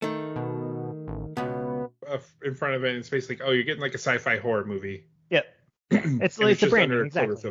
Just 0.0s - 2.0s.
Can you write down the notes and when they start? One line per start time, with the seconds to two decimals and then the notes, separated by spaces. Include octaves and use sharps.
0.02 D#3 A3
0.36 B2
1.08 A1
1.37 C#2 B2 B3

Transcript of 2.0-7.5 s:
in front of it, and it's basically like, oh, you're getting like a sci-fi horror movie. Yep. It's And it's, a branding, exactly.